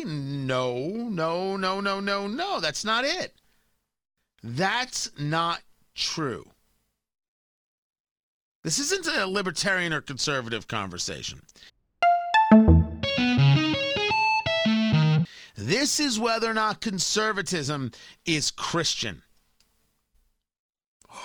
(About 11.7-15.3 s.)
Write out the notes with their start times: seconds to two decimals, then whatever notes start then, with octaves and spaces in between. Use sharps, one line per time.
12.02 F5
12.34 A5
12.52 A3
12.68 E2
13.04 C#5
13.18 B3
13.38 C#3
13.56 D#4
13.74 C#5
13.97 G#4
14.11 A5
14.47 E5
14.66 A3
14.93 D#3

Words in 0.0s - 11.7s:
No, no, no, no, no, no. That's not it. That's not true. This isn't a libertarian or conservative conversation.